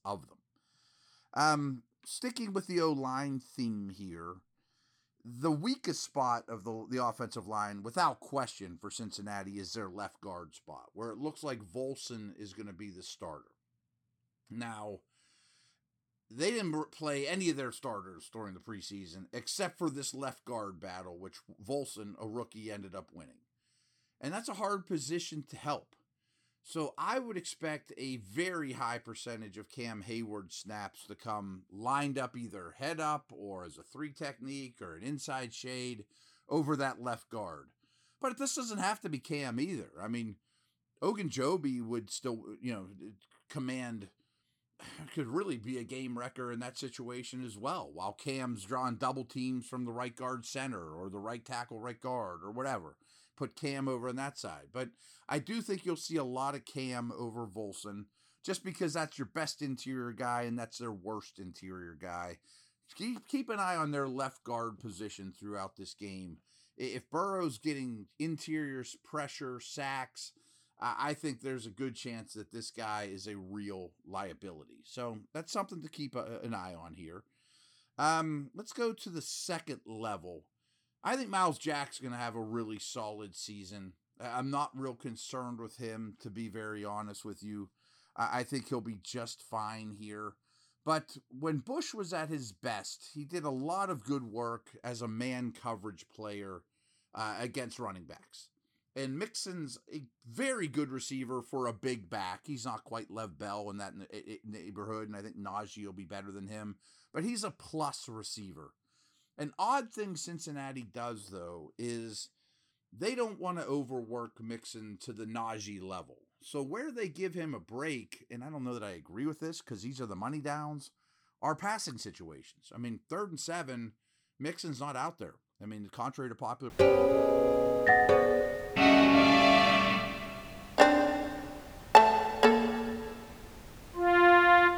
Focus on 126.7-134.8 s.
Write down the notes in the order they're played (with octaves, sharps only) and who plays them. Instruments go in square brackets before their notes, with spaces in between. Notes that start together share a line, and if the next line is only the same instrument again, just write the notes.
[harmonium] B3 [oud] C#4 G4 [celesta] C5
[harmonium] B2 G#4
[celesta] F#5 A6 A#6
[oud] B3 [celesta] G#4 C5 D5
[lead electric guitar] G3 A3 [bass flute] C#4 [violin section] F#4 E5 F#5 [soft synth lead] D#5
[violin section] D5 E5 [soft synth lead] F5
[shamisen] C4 D4 D#4
A3 A5
A#3 A4
[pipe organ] F4